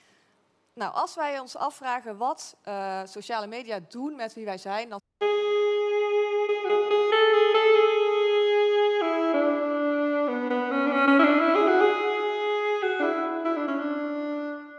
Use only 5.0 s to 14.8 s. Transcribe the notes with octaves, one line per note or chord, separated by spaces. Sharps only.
G#4
G#4
F#4
G#4
G#4
A4
G#4
A4
G#4
E4
D4
B3
B3
C#4
D4
C#4
C#4
E4
D4
E4
G#4
F#4
G#4
F#4
D4
E4
E4
D4
C#4
D4